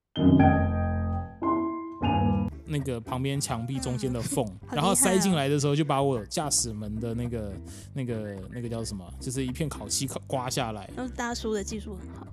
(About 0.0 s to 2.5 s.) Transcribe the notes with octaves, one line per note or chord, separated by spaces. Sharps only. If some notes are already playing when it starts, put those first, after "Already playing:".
F#2 C3 D#3 G7
F1 D#5 G5 G#6 D7
E4 C6
D#1 G2 G#5 D#7 F7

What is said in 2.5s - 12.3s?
那个旁边墙壁中间的缝， 然后塞进来的时候，就把我驾驶门的那个、那个、那个叫什么，就是一片烤漆刮下来。然后大叔的技术很好。